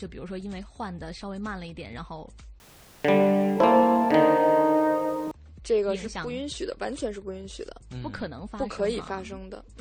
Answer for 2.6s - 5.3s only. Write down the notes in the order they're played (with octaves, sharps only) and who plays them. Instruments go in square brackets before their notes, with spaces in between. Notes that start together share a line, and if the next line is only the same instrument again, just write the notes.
[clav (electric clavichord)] D3 G3
[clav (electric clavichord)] A#3 E4 [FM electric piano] C5 [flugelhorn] A5
[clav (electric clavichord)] D3 D#3 [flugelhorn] D#4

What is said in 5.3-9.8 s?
这个是不允许的，完全是不允许的，不可能发生，不可以发生的，